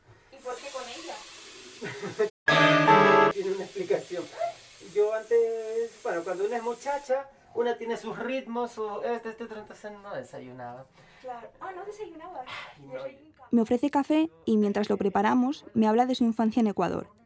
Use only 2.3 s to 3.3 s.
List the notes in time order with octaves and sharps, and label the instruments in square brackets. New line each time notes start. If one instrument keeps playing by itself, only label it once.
[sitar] D#2 D3 [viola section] D4 D#5 [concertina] E5 [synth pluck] G#6
[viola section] G3 E4 [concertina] G#4 A4 C#5 [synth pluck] A5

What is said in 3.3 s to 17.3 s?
tiene una explicación. Yo antes, bueno, cuando una es muchacha, una tiene sus ritmos, su este, este, otro, entonces no desayunaba. Claro. Ah, no. Desayuno. Me ofrece café y mientras lo preparamos me habla de su infancia en Ecuador,